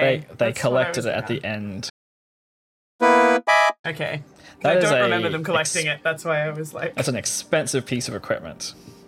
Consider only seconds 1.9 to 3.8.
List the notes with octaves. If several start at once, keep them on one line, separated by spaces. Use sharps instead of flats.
A#3 B3 E4 B4
D#5 E5 G#5 B5 D6